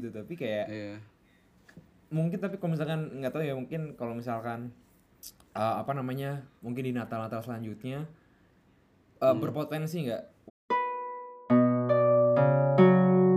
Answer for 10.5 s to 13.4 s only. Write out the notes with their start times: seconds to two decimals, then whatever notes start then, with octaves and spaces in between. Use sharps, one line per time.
10.70 B4
11.50 B2
11.89 D5
12.36 C#3
12.78 F#3